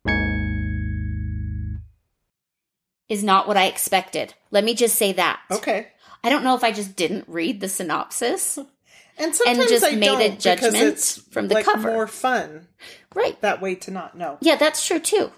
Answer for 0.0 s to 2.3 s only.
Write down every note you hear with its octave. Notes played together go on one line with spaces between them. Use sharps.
G#1 D#2 G#2 G#6 C#7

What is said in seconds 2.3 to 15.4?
is not what I expected. Let me just say that. Okay. I don't know if I just didn't read the synopsis. And sometimes just I made a judgment it's from the like cover. more fun Right. that way to not know. Yeah, that's true too.